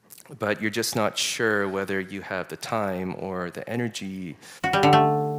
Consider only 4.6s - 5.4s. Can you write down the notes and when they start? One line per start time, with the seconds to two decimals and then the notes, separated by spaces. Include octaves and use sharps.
4.64 F#4
4.73 G3
4.83 D3
4.93 A3